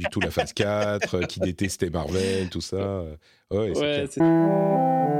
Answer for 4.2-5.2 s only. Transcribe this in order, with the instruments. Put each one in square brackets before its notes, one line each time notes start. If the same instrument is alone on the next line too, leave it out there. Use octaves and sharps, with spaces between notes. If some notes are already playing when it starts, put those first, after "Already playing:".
Already playing: [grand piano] E3 [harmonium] E4
[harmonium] G3
C4
D3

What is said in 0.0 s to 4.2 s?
du tout la phase 4, euh, qu'ils détestaient Marvel, tout ça. Ouais, c'est